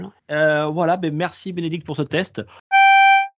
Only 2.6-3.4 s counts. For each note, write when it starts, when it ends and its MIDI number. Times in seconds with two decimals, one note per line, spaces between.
2.73 3.21 79